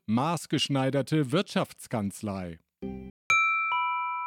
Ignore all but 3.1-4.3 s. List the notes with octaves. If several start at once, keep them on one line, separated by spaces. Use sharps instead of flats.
E6 D7
B5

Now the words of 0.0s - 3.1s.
maßgeschneiderte Wirtschaftskanzlei.